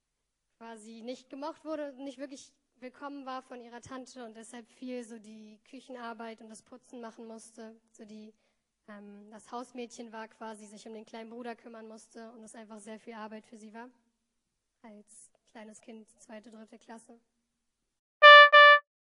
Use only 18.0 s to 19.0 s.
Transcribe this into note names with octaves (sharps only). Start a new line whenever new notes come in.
D5
D5